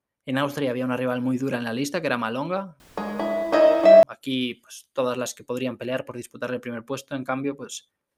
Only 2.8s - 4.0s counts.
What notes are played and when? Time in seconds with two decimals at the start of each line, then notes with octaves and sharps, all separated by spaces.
2.97 G#3
3.19 E4
3.52 D#4 E4 D#5
3.83 G3 E5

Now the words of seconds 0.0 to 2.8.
En Austria había una rival muy dura en la lista, que era Malonga.